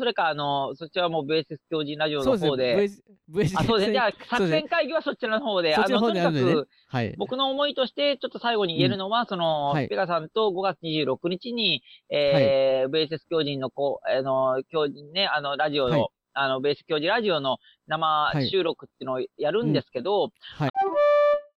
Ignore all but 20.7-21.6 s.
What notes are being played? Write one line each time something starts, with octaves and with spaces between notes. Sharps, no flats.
G5
G4
E4
D5